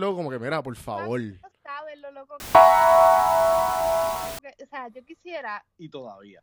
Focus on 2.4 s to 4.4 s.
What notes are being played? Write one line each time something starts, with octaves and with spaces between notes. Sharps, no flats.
E5 F#5 G#5 A#5 B5 C#6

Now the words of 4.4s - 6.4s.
que, o sea, yo quisiera, Y todavía.